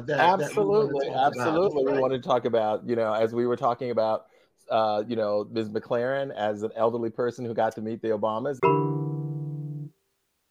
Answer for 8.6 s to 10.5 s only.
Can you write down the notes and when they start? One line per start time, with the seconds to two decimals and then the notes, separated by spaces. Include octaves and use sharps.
8.63 D3 E3 G4 A#4 B5